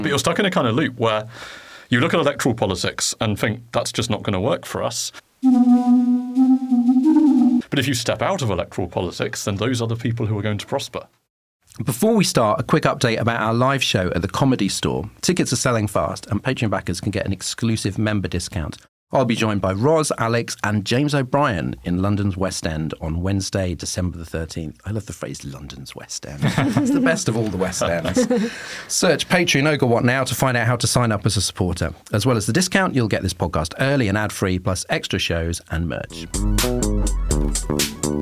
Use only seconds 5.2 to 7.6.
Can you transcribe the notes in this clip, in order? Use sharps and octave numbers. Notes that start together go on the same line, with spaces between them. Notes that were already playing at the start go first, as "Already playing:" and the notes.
C4
B3
B3
C4
B3
C4
D#4
D4
C4
B3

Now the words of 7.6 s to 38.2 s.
But if you step out of electoral politics, then those are the people who are going to prosper. Before we start, a quick update about our live show at the Comedy Store. Tickets are selling fast, and Patreon backers can get an exclusive member discount. I'll be joined by Roz, Alex, and James O'Brien in London's West End on Wednesday, December the 13th. I love the phrase London's West End. it's the best of all the West Ends. Search Patreon Ogre What Now to find out how to sign up as a supporter. As well as the discount, you'll get this podcast early and ad free, plus extra shows and merch.